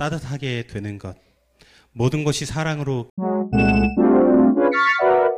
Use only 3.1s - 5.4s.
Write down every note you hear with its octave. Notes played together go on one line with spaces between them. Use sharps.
F#3 G#3
C2 A#2 G#3 A3 F#5 E7
G3 A3 C4 D4 F4 F#4
C#4 D4 F4 G#4 B4
C#6 F6 A6 B6 C#7
F#4 A#4 B4 D5 E5 F#5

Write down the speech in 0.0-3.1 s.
따뜻하게 되는 것, 모든 것이 사랑으로